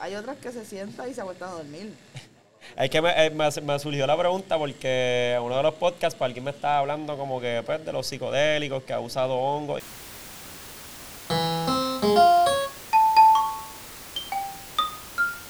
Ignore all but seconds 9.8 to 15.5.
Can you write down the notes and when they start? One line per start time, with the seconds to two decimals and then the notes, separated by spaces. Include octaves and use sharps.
11.30 E3
11.68 C4
12.03 G#3
12.16 F4
12.46 C#5
12.93 A5
13.17 A5
13.35 C#6
14.16 G7
14.32 G5
14.79 D#6
15.18 F6